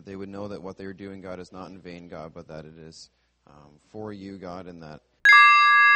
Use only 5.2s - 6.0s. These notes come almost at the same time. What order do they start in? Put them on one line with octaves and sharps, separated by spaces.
G#6 C7 D6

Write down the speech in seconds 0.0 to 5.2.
they would know that what they are doing, God, is not in vain, God, but that it is um, for you, God, and that